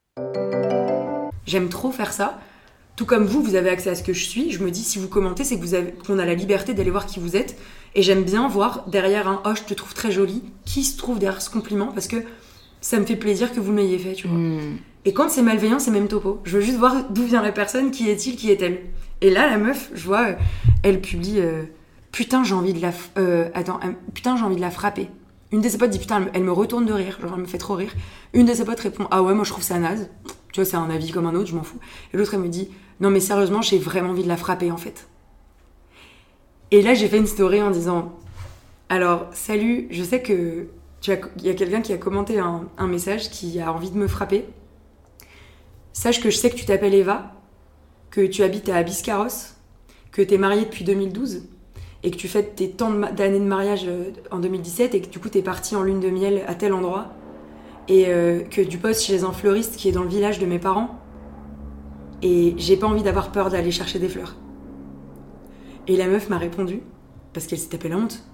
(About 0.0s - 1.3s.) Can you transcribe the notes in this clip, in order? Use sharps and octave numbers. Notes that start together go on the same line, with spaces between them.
C3 B4 D5
G3 B4 D5
C3 B4 D5
E5
B3 D5 F#5
D4 C5 E5
D4